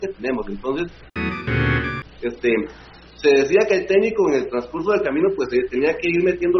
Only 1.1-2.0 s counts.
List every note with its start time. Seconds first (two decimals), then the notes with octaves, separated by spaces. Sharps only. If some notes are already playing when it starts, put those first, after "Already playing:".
1.16 E2 F#3 A3 D#6
1.32 D6
1.47 D2 A#2 C#3 C4 F#4 G#4
1.84 D6